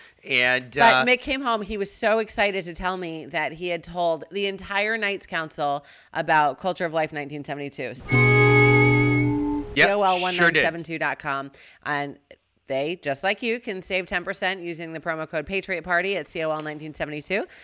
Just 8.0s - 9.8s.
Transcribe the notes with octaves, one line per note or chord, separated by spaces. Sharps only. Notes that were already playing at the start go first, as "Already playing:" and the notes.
B2 D4 G#4 C6 C#7